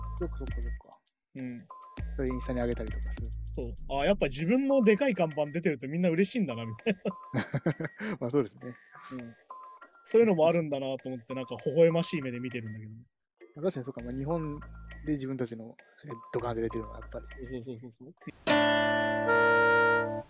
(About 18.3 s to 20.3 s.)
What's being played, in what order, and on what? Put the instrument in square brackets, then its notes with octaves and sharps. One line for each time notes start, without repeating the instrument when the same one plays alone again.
[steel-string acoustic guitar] A2 D4
[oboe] A#4